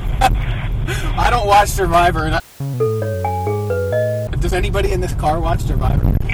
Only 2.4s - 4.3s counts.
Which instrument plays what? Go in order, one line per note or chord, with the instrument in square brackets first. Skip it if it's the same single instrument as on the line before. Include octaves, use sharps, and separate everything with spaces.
[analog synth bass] C#3
B2
[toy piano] A4
[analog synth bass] A2
[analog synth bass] G#2 [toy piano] C#5
[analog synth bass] F#2
[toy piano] G#5
[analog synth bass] G#2 [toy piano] G#4
[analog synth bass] F#2 [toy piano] B4
[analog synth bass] A2 [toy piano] D#5